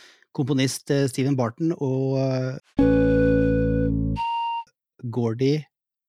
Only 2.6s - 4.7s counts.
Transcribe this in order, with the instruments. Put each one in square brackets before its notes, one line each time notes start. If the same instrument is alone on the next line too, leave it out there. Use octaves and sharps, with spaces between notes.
[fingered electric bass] A1 C#4 [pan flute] B4
[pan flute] A#5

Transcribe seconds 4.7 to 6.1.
Gordie